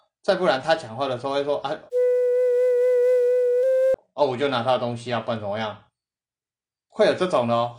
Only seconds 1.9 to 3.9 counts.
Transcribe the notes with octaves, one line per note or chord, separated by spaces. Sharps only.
B4
C5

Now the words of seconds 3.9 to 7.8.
哦，我就拿他的东西啊，不然怎么样？”会有这种的哦。